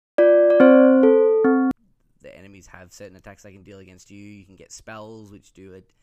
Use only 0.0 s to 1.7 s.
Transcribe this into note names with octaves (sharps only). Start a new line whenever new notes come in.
F4 D5
D5
C4 C5
A4
C4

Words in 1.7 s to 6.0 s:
the enemies have certain attacks they can deal against you. You can get spells which do